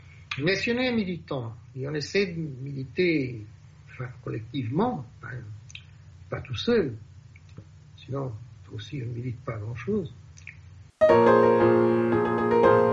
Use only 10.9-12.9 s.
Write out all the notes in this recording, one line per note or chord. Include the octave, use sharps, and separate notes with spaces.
D#5
A#2 F3 A#4 C#5
G#4 C5
A#4
A#2 F3 G#4
A#2 F3 G#4
G#4
G#4
A#4
A#2 F3 G#4 C5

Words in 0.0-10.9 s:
mais si on est militant et on essaie de militer enfin, collectivement, pas tout seul, sinon aussi on ne milite pas grand-chose,